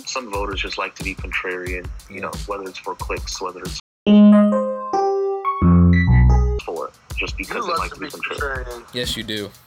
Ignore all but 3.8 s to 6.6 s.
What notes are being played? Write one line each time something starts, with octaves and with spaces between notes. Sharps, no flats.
G#3
D#5
C5
G4
C#6
F2
B6
B1
G#4